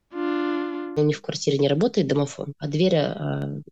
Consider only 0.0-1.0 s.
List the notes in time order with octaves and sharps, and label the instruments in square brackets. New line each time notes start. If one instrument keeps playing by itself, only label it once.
[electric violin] D4 F4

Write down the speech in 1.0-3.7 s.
у них в квартире не работает домофон, а дверь а,